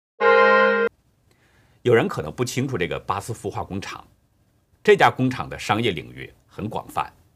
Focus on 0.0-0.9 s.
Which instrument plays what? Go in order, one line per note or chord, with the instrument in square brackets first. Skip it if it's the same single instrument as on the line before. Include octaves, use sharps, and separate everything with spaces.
[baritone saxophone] G#3 [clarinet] A#4 [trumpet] C5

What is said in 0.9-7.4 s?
有人可能不清楚这个巴斯夫化工厂，这家工厂的商业领域很广泛，